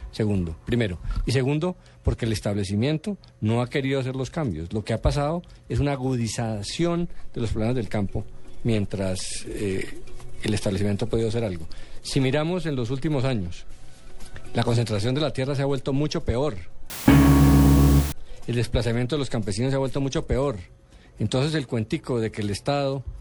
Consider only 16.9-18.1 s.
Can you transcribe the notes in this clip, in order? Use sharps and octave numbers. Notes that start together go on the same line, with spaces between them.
C#2 D3 D#3 C#4